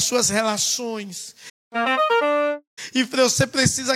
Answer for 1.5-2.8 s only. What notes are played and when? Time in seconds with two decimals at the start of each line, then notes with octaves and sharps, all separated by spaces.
1.74 A#3
1.86 C4
1.98 D#5
2.09 A#4
2.21 D4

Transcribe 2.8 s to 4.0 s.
E você precisa